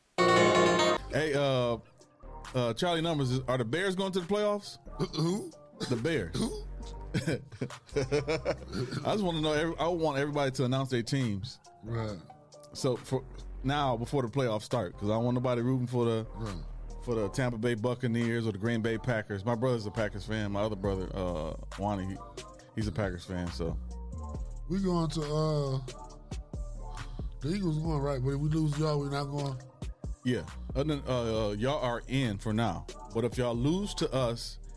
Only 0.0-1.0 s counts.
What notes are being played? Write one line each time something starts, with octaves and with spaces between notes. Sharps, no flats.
A#1 F#4
F#4
G#2 F4
A#1 F4
F4
D#4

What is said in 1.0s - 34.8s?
Hey, uh, uh, Charlie Numbers, are the Bears going to the playoffs? Who? The Bears. I just want to know. Every, I want everybody to announce their teams. Right. So for now, before the playoffs start, because I don't want nobody rooting for the Right. for the Tampa Bay Buccaneers or the Green Bay Packers. My brother's a Packers fan. My other brother, uh, Wani, he, he's a Packers fan. So We going to uh the Eagles going right, but if we lose y'all, we're not going. yeah, Other than, uh, uh, y'all are in for now. But if y'all lose to us